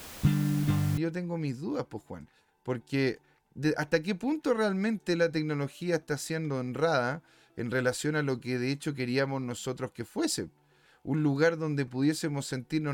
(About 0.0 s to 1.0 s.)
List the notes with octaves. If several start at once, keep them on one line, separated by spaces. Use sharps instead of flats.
G2 D3 G3 D4
G2 D3 G3 D4